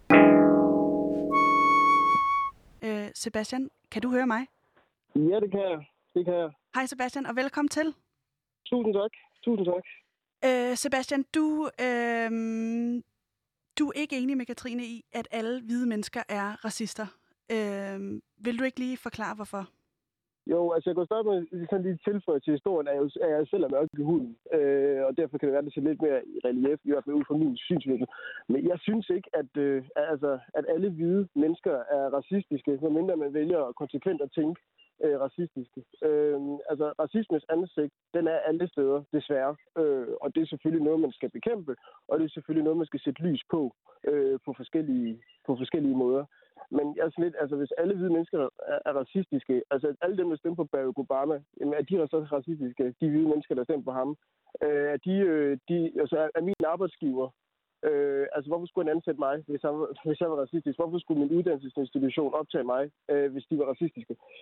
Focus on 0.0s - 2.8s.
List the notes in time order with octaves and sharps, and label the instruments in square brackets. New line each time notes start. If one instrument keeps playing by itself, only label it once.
[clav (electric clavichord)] F#2 E3 G#3 [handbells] D4
[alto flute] C#6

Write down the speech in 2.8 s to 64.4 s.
Øh, Sebastian, kan du høre mig? Ja, det kan jeg. Det kan jeg. Hej Sebastian, og velkommen til. Tusind tak. Tusind tak. Øh, Sebastian, du, øh, du er ikke enig med Katrine i, at alle hvide mennesker er racister. Øh, vil du ikke lige forklare, hvorfor? Jo, altså jeg kan starte med sådan lige tilføje til historien, at jeg, at jeg selv er mørk i huden, øh, og derfor kan det være, at det ser lidt mere i relief, i hvert fald ud fra min synsvinkel. Men jeg synes ikke, at, øh, altså, at alle hvide mennesker er racistiske, medmindre man vælger konsekvent at tænke øh, racistiske. Øh, altså, racismens ansigt, den er alle steder, desværre. Øh, og det er selvfølgelig noget, man skal bekæmpe, og det er selvfølgelig noget, man skal sætte lys på, øh, på, forskellige, på forskellige måder. Men jeg er sådan lidt, altså hvis alle hvide mennesker er, er racistiske, altså alle dem, der stemmer på Barack Obama, jamen, er de så racistiske, de hvide mennesker, der stemmer på ham, øh, de, øh, de, altså er, er min arbejdsgiver, Øh, altså, hvorfor skulle han ansætte mig, hvis jeg, hvis jeg var racistisk? Hvorfor skulle min uddannelsesinstitution optage mig, øh, hvis de var racistiske?